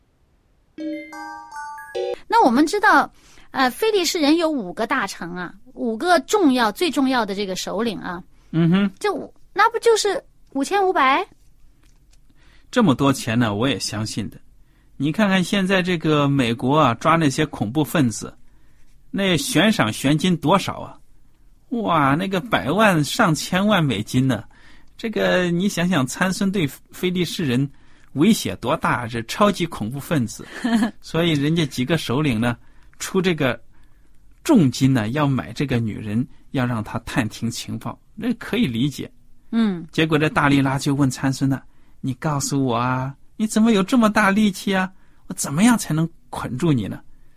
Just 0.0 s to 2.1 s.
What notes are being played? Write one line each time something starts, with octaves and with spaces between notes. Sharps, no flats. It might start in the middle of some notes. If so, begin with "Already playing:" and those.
D#4 D5
C7
G#5 A#5 D6 G6
A5 D6 F#6
G#6
F#4 A#4 B4 C#5 G5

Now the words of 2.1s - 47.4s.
那我们知道，呃，非利士人有五个大城啊，五个重要最重要的这个首领啊，嗯哼，就那不就是五千五百？这么多钱呢，我也相信的。你看看现在这个美国啊，抓那些恐怖分子，那悬赏悬金多少啊？哇，那个百万上千万美金呢！这个你想想，参孙对非利士人威胁多大？这超级恐怖分子，所以人家几个首领呢，出这个重金呢，要买这个女人，要让她探听情报，那可以理解。嗯，结果这大力拉就问参孙呢：“你告诉我啊，你怎么有这么大力气啊？我怎么样才能捆住你呢？”